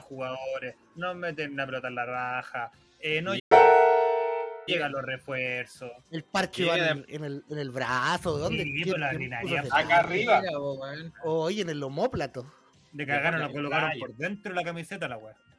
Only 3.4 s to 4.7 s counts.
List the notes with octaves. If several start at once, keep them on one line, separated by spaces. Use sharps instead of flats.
A4 A#4 E5 F#5 G5